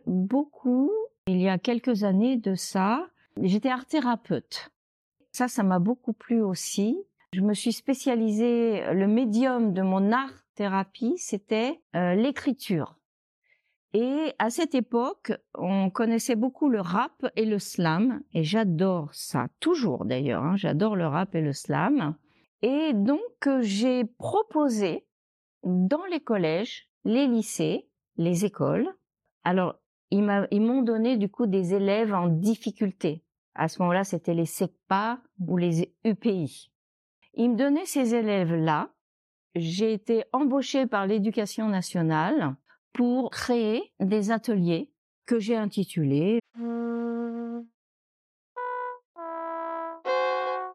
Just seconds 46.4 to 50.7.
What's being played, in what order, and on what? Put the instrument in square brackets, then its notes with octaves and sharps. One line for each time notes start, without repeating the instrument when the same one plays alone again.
[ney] A#3
[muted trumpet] B4
E4
[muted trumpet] F#4 [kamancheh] C5 G#5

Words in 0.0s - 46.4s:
beaucoup il y a quelques années de ça. J'étais art thérapeute. Ça, ça m'a beaucoup plu aussi. Je me suis spécialisée. Le médium de mon art thérapie, c'était euh, l'écriture. Et à cette époque, on connaissait beaucoup le rap et le slam, et j'adore ça, toujours d'ailleurs, hein, j'adore le rap et le slam. Et donc, j'ai proposé dans les collèges, les lycées, les écoles. Alors, ils m'ont donné du coup des élèves en difficulté. À ce moment-là, c'était les SECPA ou les UPI. Ils me donnaient ces élèves-là. J'ai été embauchée par l'éducation nationale pour créer des ateliers que j'ai intitulés